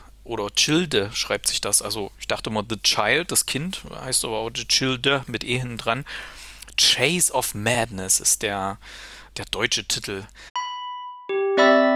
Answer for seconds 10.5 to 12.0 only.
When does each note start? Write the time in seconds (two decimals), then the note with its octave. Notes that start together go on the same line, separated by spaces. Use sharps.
10.56 B5
11.29 G4
11.57 C4 D5 E5 B5 E6 A6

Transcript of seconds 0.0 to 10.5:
oder Childe schreibt sich das. Also ich dachte immer The Child, das Kind, heißt aber auch The Childe mit E hinten dran. Chase of Madness ist der, der deutsche Titel.